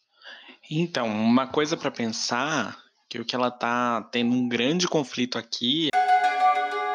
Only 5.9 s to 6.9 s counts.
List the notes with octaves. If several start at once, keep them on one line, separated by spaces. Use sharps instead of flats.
G#4 F#5
G#4 F#5
D4 G#5
D4 F#5
G#4
G#4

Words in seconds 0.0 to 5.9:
Então, uma coisa para pensar que o que ela tá tendo um grande conflito aqui